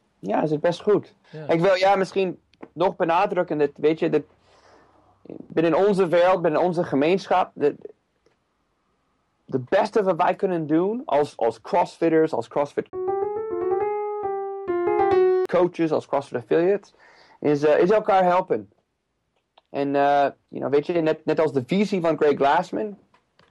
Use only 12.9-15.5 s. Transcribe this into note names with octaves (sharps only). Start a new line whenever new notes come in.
F#4
G4
G#4
A4
F4
F#4
G4
G#4
G4
F4
G#4
G4
F#4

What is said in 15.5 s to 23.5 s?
coaches, als crossfit affiliates, is, is elkaar helpen. En you know, weet je, net, net als de visie van Greg Glassman,